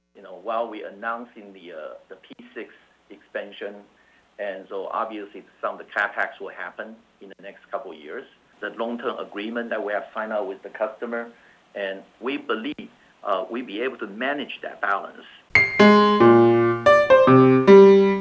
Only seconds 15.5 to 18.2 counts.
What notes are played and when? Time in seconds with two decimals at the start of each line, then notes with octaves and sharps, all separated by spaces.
15.55 C7
15.79 G#3
16.20 A#2
16.86 D5
17.10 C5
17.27 C3
17.67 G3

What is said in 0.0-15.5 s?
You know, while we announcing the uh, the P6 expansion, and so obviously some of the capex will happen in the next couple of years. the long-term agreement that we have signed out with the customer, and we believe we be able to manage that balance